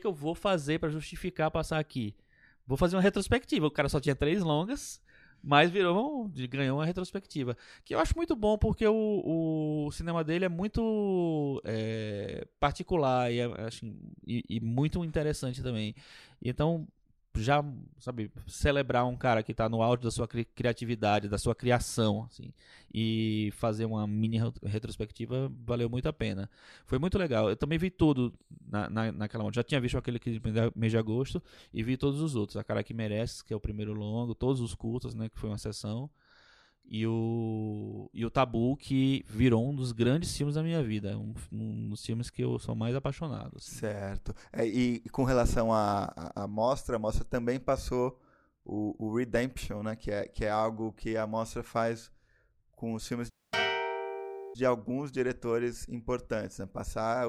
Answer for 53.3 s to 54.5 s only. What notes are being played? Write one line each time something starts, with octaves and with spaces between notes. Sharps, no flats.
G4 A#4 E5 F#5 G5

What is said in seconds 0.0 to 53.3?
que eu vou fazer para justificar passar aqui? Vou fazer uma retrospectiva. O cara só tinha três longas, mas virou, ganhou uma retrospectiva. Que eu acho muito bom, porque o, o cinema dele é muito é, particular e, é, assim, e, e, muito interessante também. Então, já, sabe, celebrar um cara que está no auge da sua cri criatividade, da sua criação, assim, e fazer uma mini retrospectiva valeu muito a pena. Foi muito legal. Eu também vi tudo na, na, naquela Já tinha visto aquele que mês de agosto e vi todos os outros. A Cara Que Merece, que é o primeiro longo, todos os curtas, né, que foi uma sessão e o, e o Tabu, que virou um dos grandes filmes da minha vida. Um, um dos filmes que eu sou mais apaixonado. Assim. Certo. É, e, com relação à, à mostra, a mostra também passou o, o, Redemption, né? Que é, que é algo que a mostra faz com os filmes